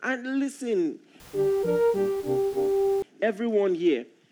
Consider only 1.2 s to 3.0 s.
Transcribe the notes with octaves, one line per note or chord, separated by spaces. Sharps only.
D3 G3 D4 G4
F3 D4 A#4
A#2 G3 A#3 D4 G4
C3 A#3 D4 G4
C3 A#3 D4 G4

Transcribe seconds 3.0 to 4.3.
everyone here,